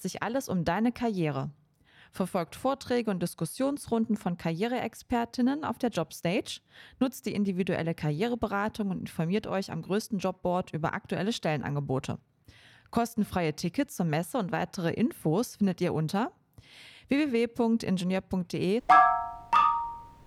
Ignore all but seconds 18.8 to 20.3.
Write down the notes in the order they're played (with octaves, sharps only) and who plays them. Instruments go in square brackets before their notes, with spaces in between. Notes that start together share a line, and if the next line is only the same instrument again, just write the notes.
[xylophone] F5 F#5 A#5 D6 E6 G#6
A#5 D6 D#6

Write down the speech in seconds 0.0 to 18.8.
sich alles um deine Karriere. Verfolgt Vorträge und Diskussionsrunden von Karriereexpertinnen auf der Jobstage, nutzt die individuelle Karriereberatung und informiert euch am größten Jobboard über aktuelle Stellenangebote. Kostenfreie Tickets zur Messe und weitere Infos findet ihr unter www.ingenieur.de